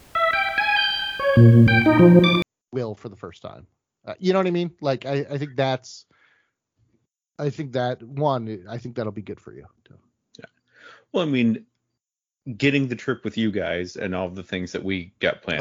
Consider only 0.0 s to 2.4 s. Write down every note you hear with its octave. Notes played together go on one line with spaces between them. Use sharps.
E5
G5
G#5
G6
C#5
A#2
G5
D#4
F3
D6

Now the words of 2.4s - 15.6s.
Will for the first time. Uh, you know what I mean? Like I, I think that's I think that one I think that'll be good for you. too. Well, I mean, getting the trip with you guys and all the things that we got planned.